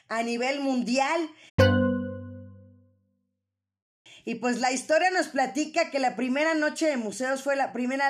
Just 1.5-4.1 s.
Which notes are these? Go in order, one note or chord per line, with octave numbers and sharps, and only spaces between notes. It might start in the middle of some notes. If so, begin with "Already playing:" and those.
G2 B3 C5 F#6